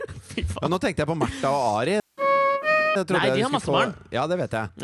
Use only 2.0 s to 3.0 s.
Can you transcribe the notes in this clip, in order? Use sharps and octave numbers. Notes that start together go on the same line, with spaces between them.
C#5
D#5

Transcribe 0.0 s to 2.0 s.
Faen. Nå tenkte jeg på Märtha og Ari.